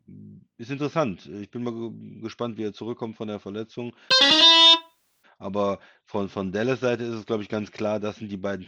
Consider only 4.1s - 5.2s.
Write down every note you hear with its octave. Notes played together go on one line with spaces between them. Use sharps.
C5
C#4
D#4
E4